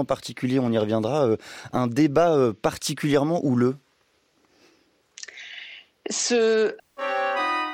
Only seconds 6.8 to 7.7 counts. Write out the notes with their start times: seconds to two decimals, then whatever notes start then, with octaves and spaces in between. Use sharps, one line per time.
6.98 C4 D4 G4 C#5
7.35 D#4 F4 F#5 B5 D#6